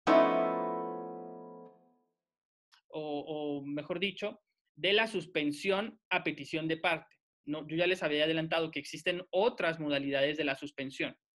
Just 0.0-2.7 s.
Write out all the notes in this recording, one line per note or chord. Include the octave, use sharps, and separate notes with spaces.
F3 A3 B3 C#4 D#4 E4